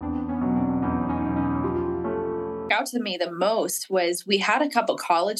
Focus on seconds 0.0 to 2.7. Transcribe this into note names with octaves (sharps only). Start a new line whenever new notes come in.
E2 C4 D4
B3 C#4
B2 F#3
C4 D4
E2 C#4 D#4
C#4 D#4
B2 F#3
C#4 D#4
F3 F4 G4
A3 C#4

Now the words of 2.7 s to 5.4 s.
out to me the most was we had a couple college